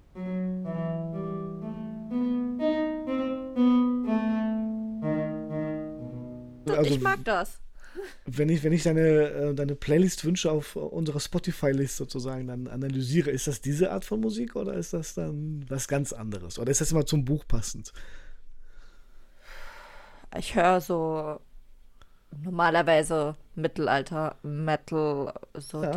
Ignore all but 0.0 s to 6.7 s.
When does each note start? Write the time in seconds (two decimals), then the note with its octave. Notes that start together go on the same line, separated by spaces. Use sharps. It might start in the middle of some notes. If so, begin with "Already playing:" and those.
0.15 F#3
0.65 E3
1.13 G3
1.62 A3
2.11 B3
2.59 D#4
3.07 C4
3.56 B3
4.05 A3
5.02 D#3
5.50 D#3
5.99 B2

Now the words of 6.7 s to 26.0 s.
Find, also, ich mag das. Wenn ich, wenn ich deine, äh, deine Playlist wünsche auf unserer Spotify-List sozusagen dann analysiere, ist das diese Art von Musik oder ist das dann was ganz anderes? Oder ist das immer zum Buch passend? Ich höre so normalerweise Mittelalter, Metal, so ja.